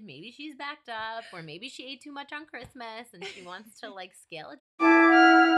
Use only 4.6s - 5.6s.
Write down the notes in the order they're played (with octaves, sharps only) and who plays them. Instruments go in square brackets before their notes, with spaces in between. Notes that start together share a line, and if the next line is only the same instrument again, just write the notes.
[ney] E4 [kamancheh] A5 D6
[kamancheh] F#5 F6